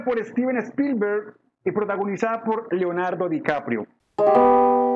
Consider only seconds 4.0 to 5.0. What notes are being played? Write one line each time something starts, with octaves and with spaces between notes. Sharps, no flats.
G#3
G4
B3